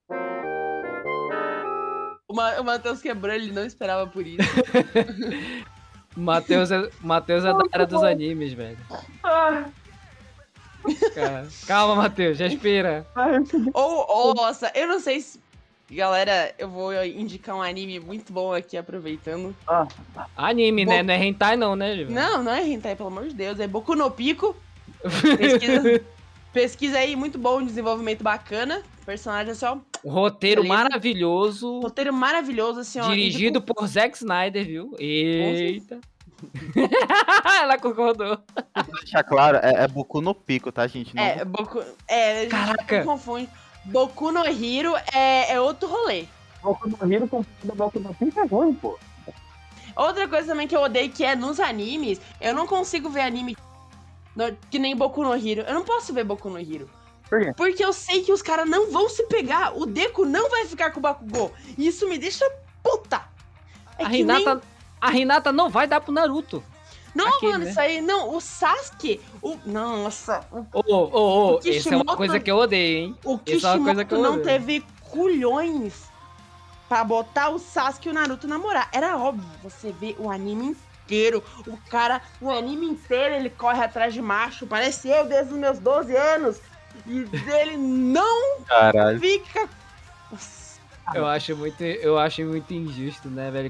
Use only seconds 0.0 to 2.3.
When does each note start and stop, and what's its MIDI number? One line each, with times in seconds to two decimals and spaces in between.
0.10 0.42 53
0.10 0.42 54
0.10 0.42 58
0.10 0.42 60
0.43 0.79 39
0.43 0.79 51
0.43 0.79 67
0.43 0.79 79
0.82 0.98 36
0.82 0.98 43
0.82 0.98 47
0.82 0.98 65
1.04 1.24 38
1.04 1.24 84
1.29 1.61 50
1.29 1.61 55
1.29 1.61 56
1.29 1.61 59
1.29 1.61 63
1.29 1.61 69
1.63 2.09 41
1.63 2.09 67
1.63 2.09 68
1.63 2.09 87
1.63 2.09 88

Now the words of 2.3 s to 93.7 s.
O Ma- o Matheus quebrou, ele não esperava por isso. Matheus é, Matheus é da área dos animes, velho. Ah, Cara, Calma, Matheus, respira. Ou, ou, nossa, eu não sei se. Galera, eu vou indicar um anime muito bom aqui, aproveitando. Anime, né? Não é hentai não, né, Gil? Não, não é hentai, pelo amor de Deus. É Boku no Pico. Pesquisa, pesquisa aí, muito bom, desenvolvimento bacana. Personagem assim, ó. Roteiro Beleza. maravilhoso, Roteiro maravilhoso, assim, ó. dirigido por Zack Snyder, viu? Eita. Ela concordou. Pra deixar claro, é, é Boku no Pico, tá, gente? Não É, Boku. É, a gente Caraca. não confunde. Boku no Hero é, é outro rolê. Boku no Hero com Boku no Pico é ruim, pô. Outra coisa também que eu odeio que é nos animes, eu não consigo ver anime que nem Boku no Hero. Eu não posso ver Boku no Hero. Por quê? Porque eu sei que os caras não vão se pegar. O Deku não vai ficar com o Bakugou. E isso me deixa puta. É a que nem- Renata, a Renata não vai dar pro Naruto. Não, aquele, mano, né? isso aí. Não, o Sasuke. O... Nossa, o, Ô, ô, ô, O essa é uma coisa que eu odeio, hein? o Isso é uma coisa Kishimoto que eu não odeio. teve culhões pra botar o Sasuke e o Naruto namorar. Era óbvio. Você vê o anime inteiro. O cara, o anime inteiro, ele corre atrás de macho. Parece eu desde os meus 12 anos. E ele não Caralho. fica. Eu acho muito, eu acho muito injusto, né, velho?